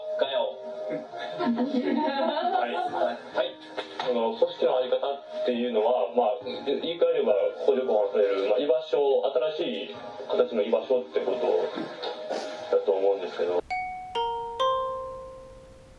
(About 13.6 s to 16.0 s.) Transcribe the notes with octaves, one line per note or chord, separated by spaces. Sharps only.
F#5
A#4 A#5
C5 C6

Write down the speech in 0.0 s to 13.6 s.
ガヤオはい、はい、その組織の在り方っていうのは、まあ、言い換えればここでこう話される、まあ、居場所新しい形の居場所ってことだと思うんですけど。